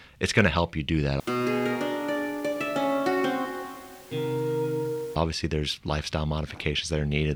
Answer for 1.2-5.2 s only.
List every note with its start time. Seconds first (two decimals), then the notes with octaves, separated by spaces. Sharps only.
1.27 B2
1.47 G#4
1.65 A#4
1.81 D4
2.08 D5
2.44 D5
2.61 E5
2.76 C#4
3.06 F#4
3.24 C4
4.11 C3 D#3 A#4